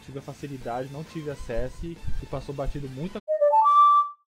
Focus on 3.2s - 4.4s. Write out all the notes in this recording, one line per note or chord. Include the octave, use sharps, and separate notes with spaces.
D#5
D5
A5
D6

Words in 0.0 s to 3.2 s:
tive a facilidade, não tive acesso e, e passou batido muita